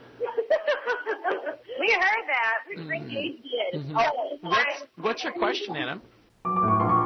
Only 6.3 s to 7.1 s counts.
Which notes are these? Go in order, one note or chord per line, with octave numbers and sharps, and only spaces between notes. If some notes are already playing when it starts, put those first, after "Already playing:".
F#3 D6
D6
A2
C#6
A#1 C6
C#6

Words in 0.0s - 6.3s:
we heard that. We appreciate it. Mhm. Oh, What's what's your question, Anna?